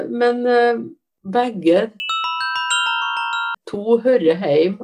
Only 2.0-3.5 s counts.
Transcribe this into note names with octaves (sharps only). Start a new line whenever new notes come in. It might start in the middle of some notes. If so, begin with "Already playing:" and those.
Already playing: E7 F#7
E6
B5
G6
B5
F6 F7 G7
A#5
C#6
A#5
F6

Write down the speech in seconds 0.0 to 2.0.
men eh, begge